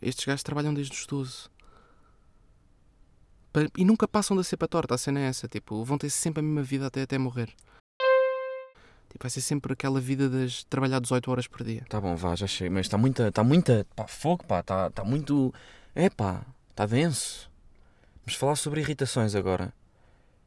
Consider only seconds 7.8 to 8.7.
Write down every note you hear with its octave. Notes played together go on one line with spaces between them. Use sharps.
C5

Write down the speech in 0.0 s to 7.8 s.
Estes gajos trabalham desde os 12. Pa- E nunca passam da cepa torta, a cena é essa. Tipo, vão ter sempre a mesma vida até, até morrer.